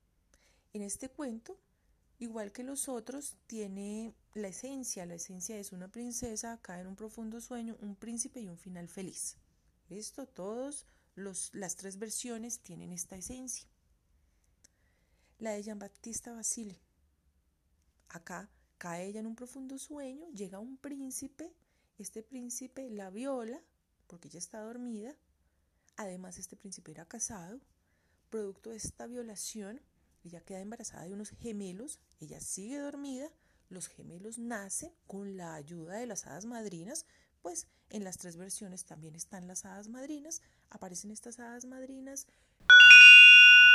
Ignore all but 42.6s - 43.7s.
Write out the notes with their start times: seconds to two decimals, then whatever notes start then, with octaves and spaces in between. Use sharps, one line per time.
42.70 F#6
42.80 F7
42.91 D#7
43.01 F7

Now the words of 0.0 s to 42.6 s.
En este cuento Igual que los otros, tiene la esencia. La esencia es una princesa, cae en un profundo sueño, un príncipe y un final feliz. ¿Listo? Todos las tres versiones tienen esta esencia. La de Jean Baptista Basile. Acá cae ella en un profundo sueño, llega un príncipe, este príncipe la viola, porque ella está dormida. Además, este príncipe era casado. Producto de esta violación, ella queda embarazada de unos gemelos, ella sigue dormida, los gemelos nacen con la ayuda de las hadas madrinas, pues en las tres versiones también están las hadas madrinas, aparecen estas hadas madrinas,